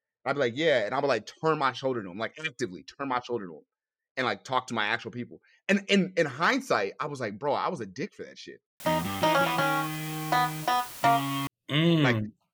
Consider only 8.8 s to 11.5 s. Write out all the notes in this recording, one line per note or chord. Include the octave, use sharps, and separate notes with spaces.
E2 D#4
G2
E3 D#4
C#4
E3
B3
D#3 C#4
B3
B3
C#3 A#3